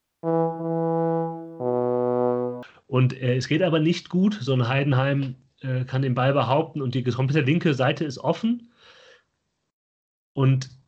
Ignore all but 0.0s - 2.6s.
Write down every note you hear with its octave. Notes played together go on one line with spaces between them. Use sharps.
E3
E3
B2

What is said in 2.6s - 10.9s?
Und äh, es geht aber nicht gut. So ein Heidenheim äh, kann den Ball behaupten und die komplette linke Seite ist offen. Und